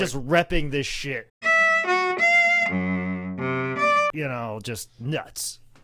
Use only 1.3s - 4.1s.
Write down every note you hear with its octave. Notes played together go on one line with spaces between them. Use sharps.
E5
F#4
F5
F#2
C3
D5